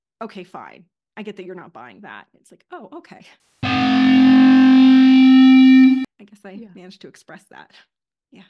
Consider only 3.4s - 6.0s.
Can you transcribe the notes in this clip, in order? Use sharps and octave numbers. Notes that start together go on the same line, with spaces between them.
C4 F#5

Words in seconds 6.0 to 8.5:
I guess i yeah. managed to express that yeah.